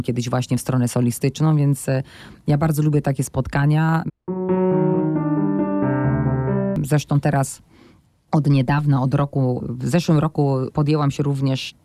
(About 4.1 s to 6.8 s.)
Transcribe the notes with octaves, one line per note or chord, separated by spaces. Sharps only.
F#3
F#3
D#3
D#3
D4
G3
D4
C3
D2
C3
G3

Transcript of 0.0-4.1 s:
kiedyś właśnie w stronę solistyczną, więc e, ja bardzo lubię takie spotkania.